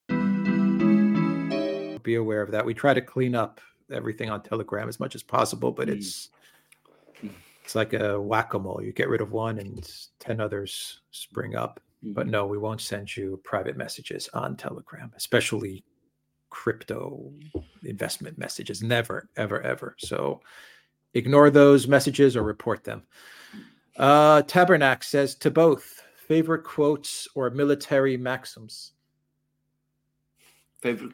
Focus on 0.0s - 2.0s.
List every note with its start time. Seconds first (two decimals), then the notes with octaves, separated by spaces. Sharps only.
0.09 E3 G3 B3 E4
0.45 E3 G3 B3 E4
0.79 E3 G#3 C#4 E4
1.14 E3 G#3 C#4 E4
1.50 D#4 G4 C#5 E5